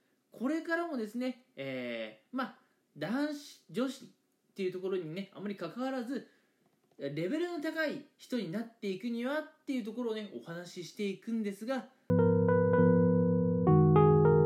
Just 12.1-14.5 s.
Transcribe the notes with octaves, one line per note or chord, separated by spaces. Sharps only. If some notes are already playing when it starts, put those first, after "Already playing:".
Already playing: G#2 F3 B3 B4
A#4
B4
B4
G#2 F3 B3 A#4
F#2 D#3 G#3 F#4
G#4
A#4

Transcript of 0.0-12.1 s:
これからもですね、えー、まあ男子女子っていうところにねあまり関わらずレベルの高い人になっていくにはっていうところをねお話ししていくんですが